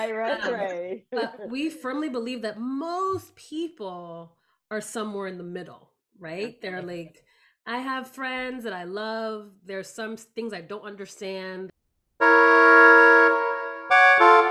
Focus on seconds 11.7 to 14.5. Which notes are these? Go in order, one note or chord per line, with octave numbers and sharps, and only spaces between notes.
E4 A#4 C#5
C#5 F#5 D6
F4 A4